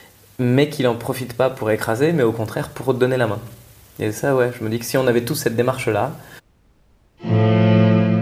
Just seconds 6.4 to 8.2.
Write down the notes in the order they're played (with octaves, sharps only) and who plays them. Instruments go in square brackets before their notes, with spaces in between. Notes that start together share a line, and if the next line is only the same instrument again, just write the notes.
[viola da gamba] A2 F3 A3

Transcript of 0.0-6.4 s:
mais qu'ils n'en profitent pas pour écraser, mais au contraire pour donner la main. Et ça, ouais, je me dis que si on avait tous cette démarche-là,